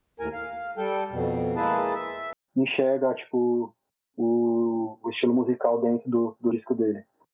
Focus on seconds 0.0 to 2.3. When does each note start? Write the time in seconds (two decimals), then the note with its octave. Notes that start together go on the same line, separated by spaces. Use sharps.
0.20 D#2 A2 A#4 G#5
0.33 F5
0.77 G3 A4 G5
1.11 F2 B2
1.56 G#3 A#3 E4 G#4 B4 A5
1.95 E5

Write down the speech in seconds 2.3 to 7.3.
enxerga, tipo, o, o estilo musical dentro do, do disco dele.